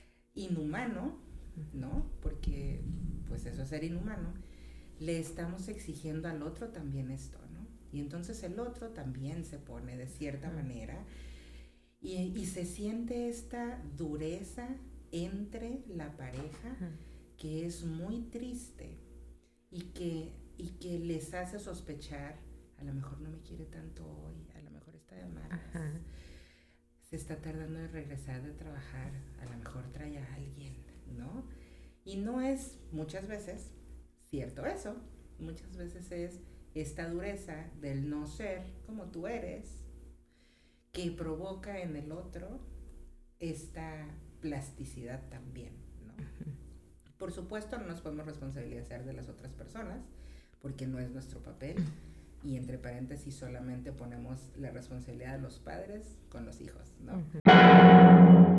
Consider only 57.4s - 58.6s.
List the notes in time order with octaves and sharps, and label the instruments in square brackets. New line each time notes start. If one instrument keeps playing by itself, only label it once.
[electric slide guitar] F2 F#3 G#4 A#4 F#5